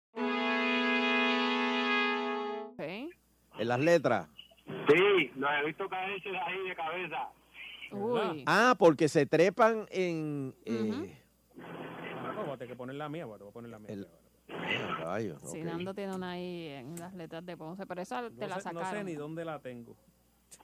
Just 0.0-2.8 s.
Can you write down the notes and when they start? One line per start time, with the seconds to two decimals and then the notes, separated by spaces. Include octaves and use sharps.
0.17 A3 B3 G#4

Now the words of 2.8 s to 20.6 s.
En las letras. Sí, los he visto caerse ahí de cabeza. Uy. Ah, porque se trepan en. eh, Ah, pues voy a tener que poner la mía, voy a poner la mía. el- Ah, Sí, ok. Nando tiene una ahí en las letras de Ponce, pero esa te no, la sé, no sé ni dónde la tengo.